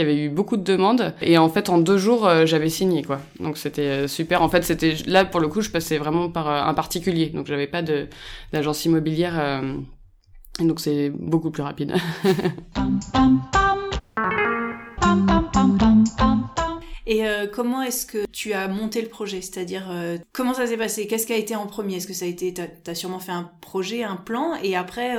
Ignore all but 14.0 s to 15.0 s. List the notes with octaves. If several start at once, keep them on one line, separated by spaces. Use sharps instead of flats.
A3
F#3
A4
G#4
A#3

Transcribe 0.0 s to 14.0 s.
avait eu beaucoup de demandes. Et en fait, en deux jours, j'avais signé, quoi. Donc c'était super. En fait, c'était là pour le coup, je passais vraiment par un particulier. Donc j'avais pas de d'agence immobilière donc c'est beaucoup plus rapide.